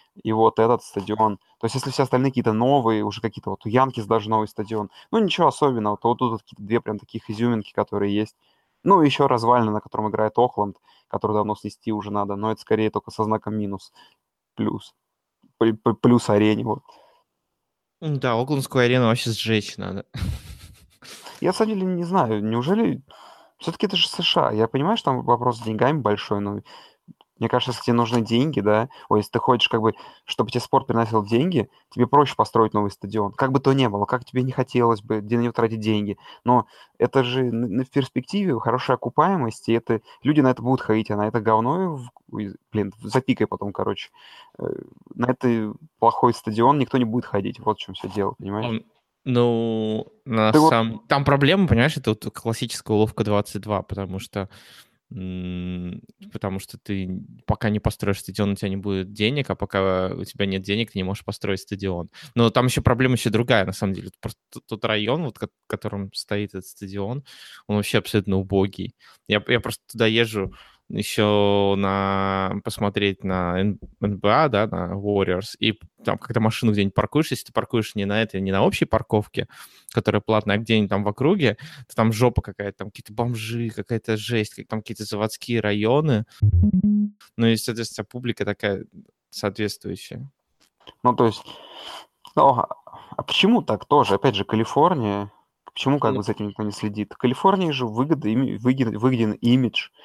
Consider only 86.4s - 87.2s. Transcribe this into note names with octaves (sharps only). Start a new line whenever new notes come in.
G#2
F2
G#3
F#3
G#3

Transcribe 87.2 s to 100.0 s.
ну и, соответственно, публика такая соответствующая. Ну, то есть, ну, а почему так тоже? Опять же, Калифорния, Почему как бы за этим никто не следит? Калифорнии же выгодный, выгоден, выгоден имидж.